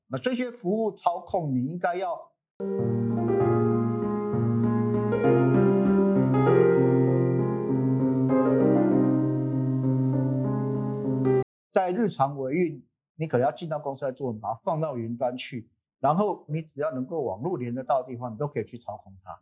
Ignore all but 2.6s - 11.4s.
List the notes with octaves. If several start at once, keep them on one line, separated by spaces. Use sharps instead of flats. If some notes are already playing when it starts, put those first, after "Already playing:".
Already playing: G3 G4 A#4
A#2
G#3
F4
G4
A#2 F4 G#4
G#3
G#3
A#2
G#3
G#3
A#4
C3 F4 G#4
G3
G3
C3
G#4
F3 G4 A#4
C3
F3
G#3
C3
C3
C3 G#4 C5
A#4 D5
G3 D#4 G4
D4 F4
C3 C4 D#4
C3
C3
C3
C3 D4
G#3
G#3
C3
G4